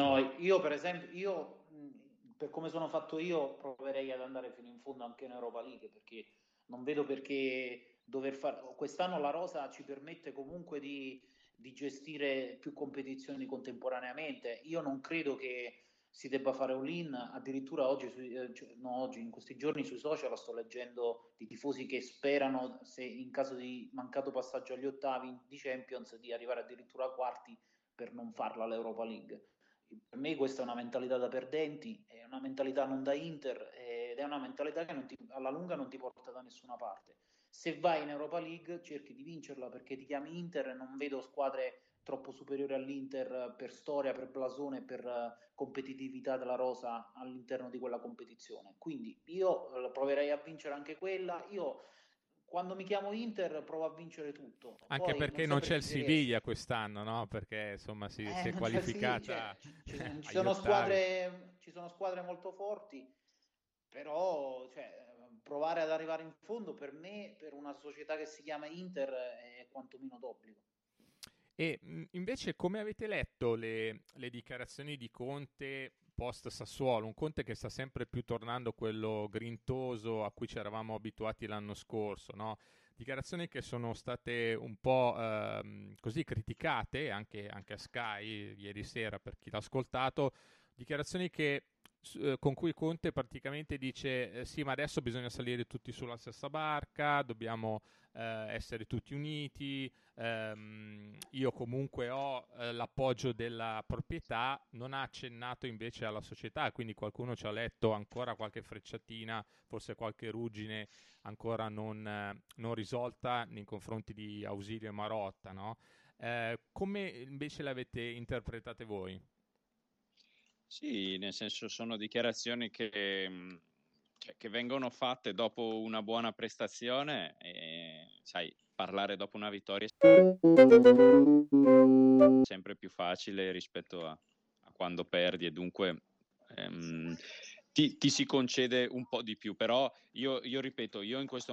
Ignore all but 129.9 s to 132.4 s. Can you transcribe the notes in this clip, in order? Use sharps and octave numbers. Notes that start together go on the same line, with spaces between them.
E3 C#5
F#3
E3
C3 C5
B2 A#4
B2 B4
C3 B4
C#3
D3
C#3
C3 C5
D5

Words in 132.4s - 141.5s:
sempre più facile rispetto a, a quando perdi e dunque ehm, ti, ti, si concede un po' di più, però io, io ripeto, io in questo